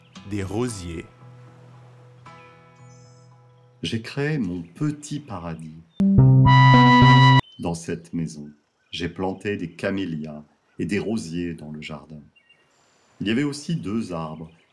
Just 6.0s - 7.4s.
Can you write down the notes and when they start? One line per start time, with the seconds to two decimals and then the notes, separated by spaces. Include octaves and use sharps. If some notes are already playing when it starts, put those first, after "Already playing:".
Already playing: G3
6.18 C3
6.45 C3 B5
6.74 B3
7.01 C3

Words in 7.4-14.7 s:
dans cette maison. j'ai planté des camélias et des rosiers dans le jardin. Il y avait aussi deux arbres